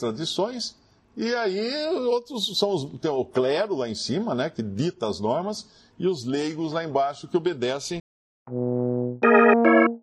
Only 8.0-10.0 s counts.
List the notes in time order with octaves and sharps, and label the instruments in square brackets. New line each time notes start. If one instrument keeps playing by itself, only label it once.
[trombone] B2
[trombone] A#3 [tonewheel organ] G#4 A#4 D#5
[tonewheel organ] E4 C#5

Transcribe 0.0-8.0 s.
tradições, e aí outros são os, tem o clero lá em cima, né, que dita as normas, e os leigos lá embaixo que obedecem